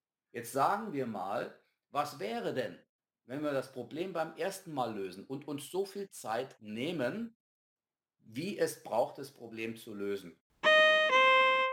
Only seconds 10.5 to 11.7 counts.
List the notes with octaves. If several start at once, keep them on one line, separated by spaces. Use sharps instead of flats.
D#5
C5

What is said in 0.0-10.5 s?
Jetzt sagen wir mal, was wäre denn, wenn wir das Problem beim ersten Mal lösen und uns so viel Zeit nehmen, wie es braucht, das Problem zu lösen.